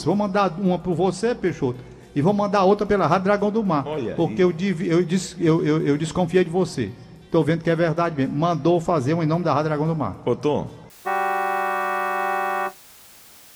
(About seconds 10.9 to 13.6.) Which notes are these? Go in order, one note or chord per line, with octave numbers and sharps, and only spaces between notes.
G3 F#4 G4